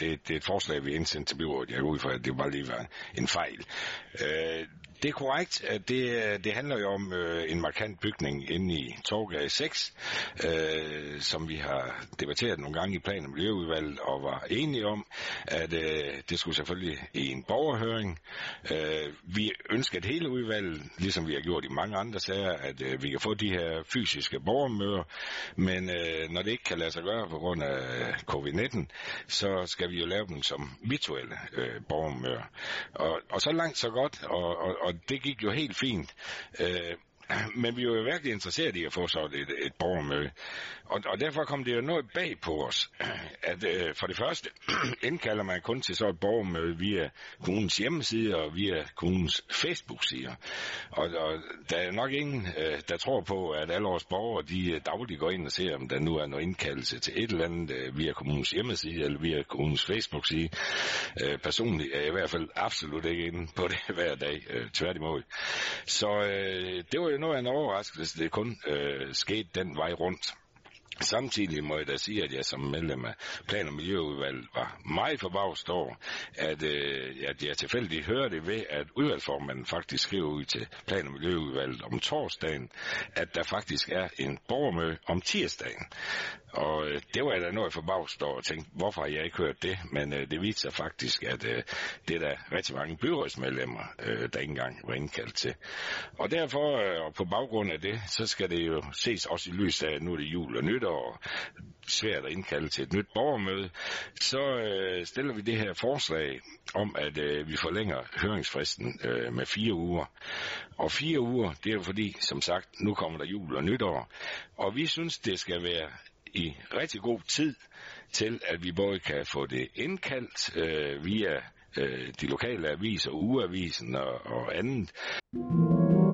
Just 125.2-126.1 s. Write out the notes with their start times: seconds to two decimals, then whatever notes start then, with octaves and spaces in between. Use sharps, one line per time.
125.33 B3 F4
125.50 E3 F3 A3 A#3
125.71 G3 B3 C#5
125.90 E3 G3 A3 F4 F#4 A#4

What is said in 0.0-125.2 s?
Det, det er et forslag, vi har indsendt til byrådet. Jeg går ud fra, at det bare lige var en fejl. Uh, det er korrekt, at det, øh, det handler jo om øh, en markant bygning inde i Torgade 6, øh, som vi har debatteret nogle gange i plan- og miljøudvalget og var enige om, at øh, det skulle selvfølgelig i en borgerhøring. Øh, vi ønsker at hele udvalget, ligesom vi har gjort i mange andre sager, at øh, vi kan få de her fysiske borgermøder, men øh, når det ikke kan lade sig gøre på grund af øh, covid-19, så skal vi jo lave dem som virtuelle øh, borgermøder. Og, og så langt så godt, og, og, og det gik jo helt fint. Øh, men vi er jo virkelig interesseret i at få så et, et borgermøde. Og, og derfor kom det jo noget bag på os, at øh, for det første indkalder man kun til så et borgermøde via kommunens hjemmeside og via kommunens Facebook-sider. Og, og der er nok ingen, øh, der tror på, at alle vores borgere de øh, dagligt går ind og ser, om der nu er noget indkaldelse til et eller andet øh, via kommunens hjemmeside eller via kommunens Facebook-side. Øh, personligt er jeg i hvert fald absolut ikke inde på det hver dag, øh, tværtimod. Så øh, det var jo noget af en overraskelse, det kun øh, sket den vej rundt. Samtidig må jeg da sige, at jeg som medlem af Plan- og Miljøudvalget var meget forbavst over, at, øh, at jeg tilfældigt hørte ved, at udvalgsformanden faktisk skriver ud til Plan- og Miljøudvalget om torsdagen, at der faktisk er en borgermøde om tirsdagen. Og øh, det var jeg da noget forbavst over og tænkte, hvorfor har jeg ikke hørt det? Men øh, det viser faktisk, at øh, det er der rigtig mange byrådsmedlemmer, øh, der ikke engang var indkaldt til. Og derfor, øh, og på baggrund af det, så skal det jo ses også i lyset af, at nu er det jul og nytår, svært at indkalde til et nyt borgermøde, så øh, stiller vi det her forslag om, at øh, vi forlænger høringsfristen øh, med fire uger. Og fire uger, det er jo fordi, som sagt, nu kommer der jul og nytår, og vi synes, det skal være i rigtig god tid til, at vi både kan få det indkaldt øh, via øh, de lokale aviser, ugeavisen og, og andet.